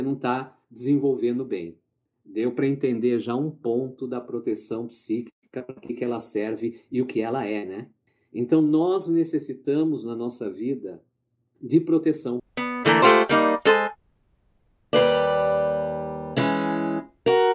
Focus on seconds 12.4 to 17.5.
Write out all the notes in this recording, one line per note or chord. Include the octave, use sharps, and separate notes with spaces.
B3
D3 E3 A3 A#3
G#3 A3 B3 F4 G4 C5
G3 A#3 D#4
G#3 A4 C5 G#5
D#2 G3 B4 D5
E3 G#3 C#4
F#4 A#4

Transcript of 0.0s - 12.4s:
não está desenvolvendo bem. Deu para entender já um ponto da proteção psíquica, para que, que ela serve e o que ela é, né? Então, nós necessitamos na nossa vida de proteção